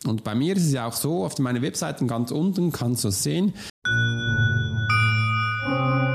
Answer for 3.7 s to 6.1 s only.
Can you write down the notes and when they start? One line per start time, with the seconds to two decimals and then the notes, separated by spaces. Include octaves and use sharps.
3.85 A#1 A#2 F#6
4.23 F#1 A2
4.56 A2
4.90 D#6 D7
5.63 C3 C4 C#4